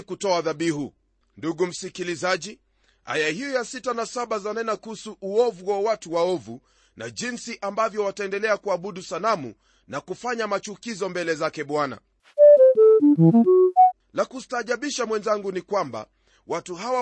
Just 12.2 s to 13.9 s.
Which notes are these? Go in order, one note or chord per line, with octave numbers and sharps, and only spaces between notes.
D5
C5
A4
D4
E3
A#3
F#4
F#5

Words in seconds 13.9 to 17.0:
La kustaajabisha mwenzangu ni kwamba watu hawa